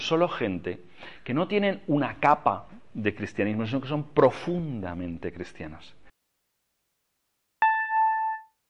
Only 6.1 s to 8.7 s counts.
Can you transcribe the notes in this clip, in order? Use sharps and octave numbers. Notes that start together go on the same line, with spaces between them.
A5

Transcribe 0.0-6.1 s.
solo gente que no tienen una capa de cristianismo, sino que son profundamente cristianos,